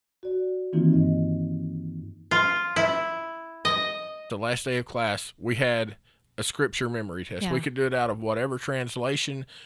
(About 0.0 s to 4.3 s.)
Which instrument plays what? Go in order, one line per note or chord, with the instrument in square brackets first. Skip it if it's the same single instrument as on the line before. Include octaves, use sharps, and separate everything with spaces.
[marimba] F#4 D5
D#3 E3 A#3 C4 D#4 F4
G2 D#5
[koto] F4
E4
D#5